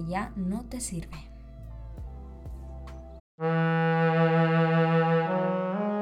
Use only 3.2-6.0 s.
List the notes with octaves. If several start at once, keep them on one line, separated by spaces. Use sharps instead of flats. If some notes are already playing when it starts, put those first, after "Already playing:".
E3
F#3
G#3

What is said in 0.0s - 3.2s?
ya no te sirve.